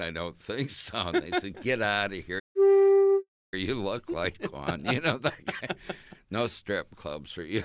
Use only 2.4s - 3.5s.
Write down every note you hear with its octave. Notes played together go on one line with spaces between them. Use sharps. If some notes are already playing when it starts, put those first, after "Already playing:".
G4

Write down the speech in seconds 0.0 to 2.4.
I don't think so. And they said get out of here.